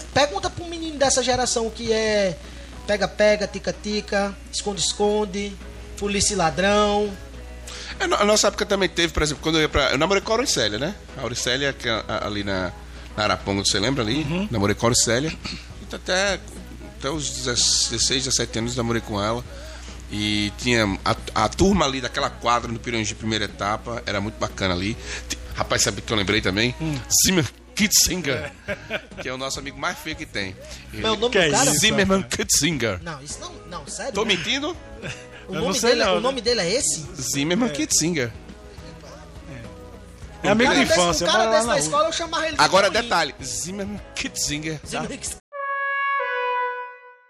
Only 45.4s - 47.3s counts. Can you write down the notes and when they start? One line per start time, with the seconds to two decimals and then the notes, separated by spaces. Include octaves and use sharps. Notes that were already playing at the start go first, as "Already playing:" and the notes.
45.55 C#5
46.20 B4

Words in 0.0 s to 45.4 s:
Pergunta pro menino dessa geração o que é pega-pega, tica-tica, esconde-esconde, polícia ladrão. É, A nossa época também teve, por exemplo, quando eu ia pra. Eu namorei com a Auricélia, né? A Auricélia, que é a- ali na, na Araponga, você lembra ali? Namorei com a Auricélia. Então, até, até os 16, 17 anos namorei com ela. E tinha a, a turma ali daquela quadra no Pirangi, primeira etapa, era muito bacana ali. Rapaz, sabe que eu lembrei também? Zimmer Kitzinger, que é o nosso amigo mais feio que tem. Ele- Mas o nome Que do é cara. isso? Zimmerman Kitzinger. Não, isso não. Não, sério. Tô mentindo? O nome, dele, não, o né? nome dele é esse? Zimmerman Kitzinger. É amigo de Cara desse- infância, um cara desse na escola eu chamava ele de Agora, Paulinho. detalhe: Zimmerman Kitzinger da, Zimmer